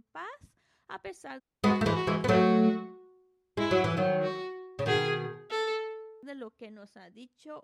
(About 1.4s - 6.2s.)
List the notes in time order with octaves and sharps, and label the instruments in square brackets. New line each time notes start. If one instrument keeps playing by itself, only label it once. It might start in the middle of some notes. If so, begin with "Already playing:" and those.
[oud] G#3 B3 [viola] F#4
[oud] A3
E3 G#3
[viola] F#4
[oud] E3 G#3
B3
[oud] F#3 A3 [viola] F#4
[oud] G#3 [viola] E4
[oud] F#3
E3
D#3 F#3
[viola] F#4
[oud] C#3
[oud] B2 D#3 [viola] G#4
[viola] A4